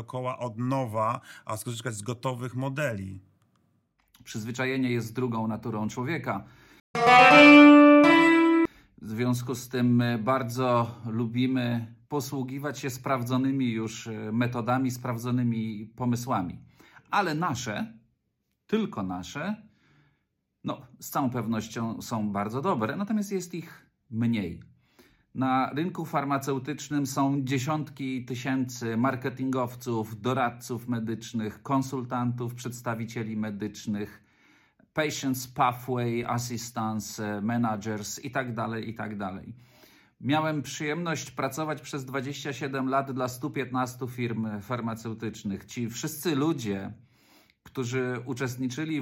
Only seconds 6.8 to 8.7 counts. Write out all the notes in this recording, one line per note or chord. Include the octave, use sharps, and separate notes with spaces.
A#3
B3
C4
D4
E4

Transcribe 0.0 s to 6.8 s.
koła od nowa, a skorzystać z gotowych modeli? Przyzwyczajenie jest drugą naturą człowieka.